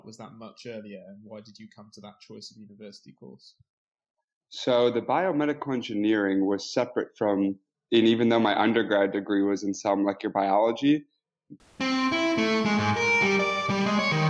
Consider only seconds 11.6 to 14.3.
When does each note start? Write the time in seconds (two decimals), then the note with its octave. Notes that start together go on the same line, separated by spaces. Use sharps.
11.81 C4
12.12 E4
12.38 A3
12.65 G#3
12.79 G#2
12.97 A#4
13.22 G3
13.40 D5
13.70 G3
13.86 G#3
13.99 C#5
14.12 D#3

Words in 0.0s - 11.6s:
Was that much earlier, and why did you come to that choice of university course? So the biomedical engineering was separate from, and even though my undergrad degree was in cell molecular biology,